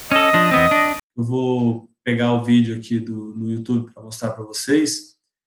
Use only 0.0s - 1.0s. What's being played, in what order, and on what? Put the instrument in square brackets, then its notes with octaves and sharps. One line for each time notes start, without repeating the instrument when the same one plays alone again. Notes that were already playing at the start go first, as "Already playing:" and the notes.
[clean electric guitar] C#4 A4 [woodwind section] D#5
[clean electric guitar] F3 D4
E2 B3 C4
D4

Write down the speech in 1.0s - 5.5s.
eu vou pegar o vídeo aqui do, no YouTube para mostrar para vocês,